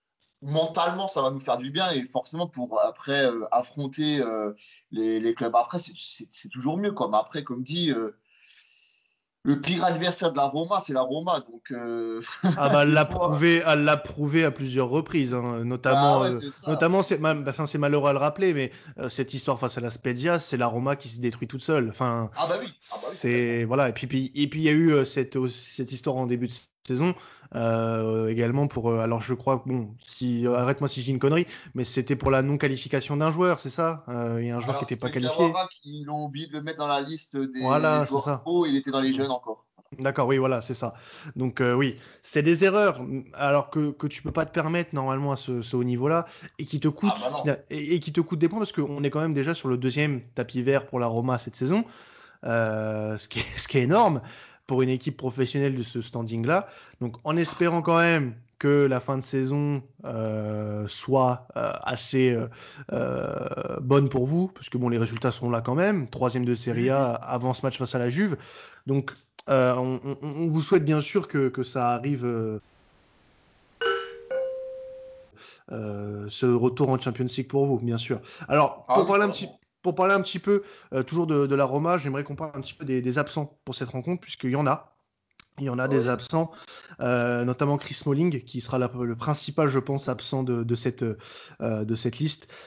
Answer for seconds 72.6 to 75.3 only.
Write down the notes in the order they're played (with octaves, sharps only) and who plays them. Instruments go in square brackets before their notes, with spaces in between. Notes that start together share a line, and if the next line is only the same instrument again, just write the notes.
[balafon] G4 A#4
[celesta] C5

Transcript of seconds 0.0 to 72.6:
mentalement ça va nous faire du bien et forcément pour après euh, affronter euh, les, les, clubs après c'est toujours mieux quoi mais après comme dit euh, le pire adversaire de la Roma, c'est la Roma. Donc, euh... ah bah, elle l'a prouvé, elle l'a prouvé à plusieurs reprises, hein, notamment, ah ouais, euh, notamment, c'est, enfin, c'est malheureux à le rappeler, mais euh, cette histoire face à la Spezia, c'est la Roma qui se détruit toute seule. Enfin, ah bah oui, ah bah oui c'est voilà. Et puis, puis, et puis il y a eu euh, cette cette histoire en début de saison. Euh, également pour euh, alors je crois bon si arrête-moi si j'ai une connerie mais c'était pour la non qualification d'un joueur c'est ça? Euh, il y a un joueur qui n'était pas qualifié. Qui l'ont oublié de le mettre dans la liste des voilà, joueurs ça. pro il était dans les jeunes encore. D'accord, oui, voilà, c'est ça. Donc euh, oui, c'est des erreurs, alors que, que tu peux pas te permettre normalement à ce, ce haut niveau-là, et qui te coûte ah bah et, et, qui te coûte des points parce qu'on est quand même déjà sur le deuxième tapis vert pour la Roma cette saison, euh, ce, qui est, ce qui est énorme pour une équipe professionnelle de ce standing-là. Donc en espérant quand même que la fin de saison euh, soit euh, assez euh, euh, bonne pour vous, parce que bon les résultats sont là quand même, troisième de Serie A avant ce match face à la Juve. Donc euh, on, on, on, vous souhaite bien sûr que, que ça arrive,